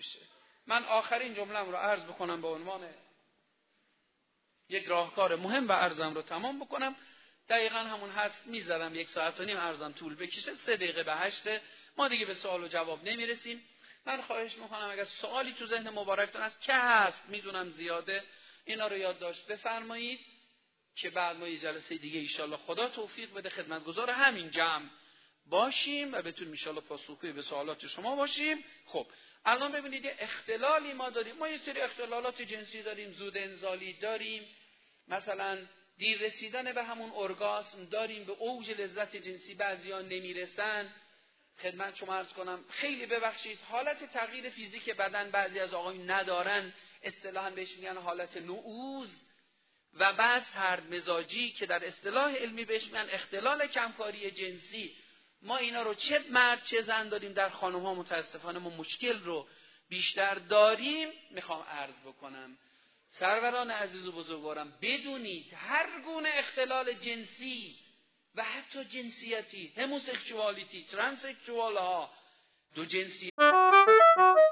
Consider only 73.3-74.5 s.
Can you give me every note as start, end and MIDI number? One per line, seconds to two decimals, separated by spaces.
73.40 73.48 62
73.52 73.70 66
73.71 73.81 67
73.87 73.97 69
74.00 74.12 76
74.18 74.31 66
74.36 74.46 75